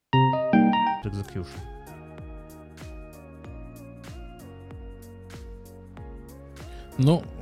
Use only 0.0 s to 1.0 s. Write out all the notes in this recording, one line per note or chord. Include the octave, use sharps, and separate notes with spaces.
C3 A#5
D#5
G3 A#3 D#4 G5
A#5
G5